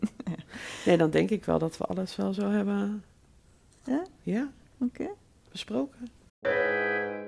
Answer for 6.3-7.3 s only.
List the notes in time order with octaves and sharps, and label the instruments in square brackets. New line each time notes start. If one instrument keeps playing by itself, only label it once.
[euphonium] G#2 [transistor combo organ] E4 G#4 G5 [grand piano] B4 [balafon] C#5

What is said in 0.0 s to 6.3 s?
ja. Nee, dan denk ik wel dat we alles wel zo hebben Ja? ja, Oké, besproken.